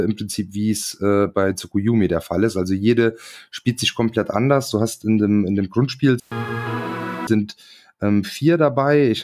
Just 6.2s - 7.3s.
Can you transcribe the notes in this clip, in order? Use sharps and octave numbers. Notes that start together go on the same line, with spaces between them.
A#2 G#4
A#2
B3 E4
F#3
B3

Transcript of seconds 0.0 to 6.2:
im Prinzip, wie es äh, bei Tsukuyumi der Fall ist. Also jede spielt sich komplett anders. Du hast in dem, in dem Grundspiel